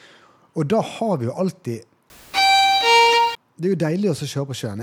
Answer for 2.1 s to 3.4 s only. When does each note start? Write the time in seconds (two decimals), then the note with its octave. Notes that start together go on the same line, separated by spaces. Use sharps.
2.34 G5
2.82 A#4